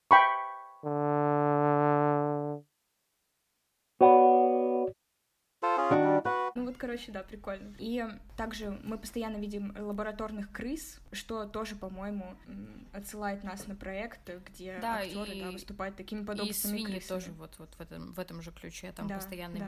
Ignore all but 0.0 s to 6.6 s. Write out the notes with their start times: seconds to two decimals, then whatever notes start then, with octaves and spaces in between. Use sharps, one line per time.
0.11 G5 B5 C#6
0.85 D3
4.01 B3 F#4 C#5 D5
5.63 F4 A4 C5
5.77 C#4 F4 G#4
5.90 D#3 D4 F#4
6.04 G3
6.25 F#4 B4 F#5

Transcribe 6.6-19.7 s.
Ну вот, короче, да, прикольно. И также мы постоянно видим лабораторных крыс, что тоже, по-моему, отсылает нас на проект, где да, актеры и... да, выступают такими подобными и свиньи крысами. тоже вот, вот в, этом, в этом же ключе, там да, постоянно да.